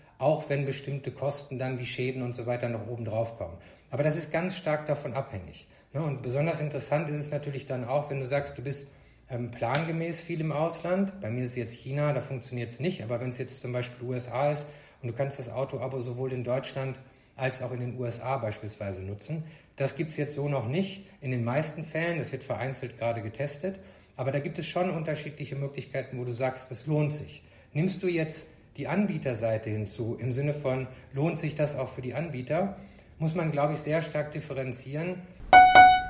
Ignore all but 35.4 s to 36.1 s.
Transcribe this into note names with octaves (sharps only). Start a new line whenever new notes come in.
F#5
F#5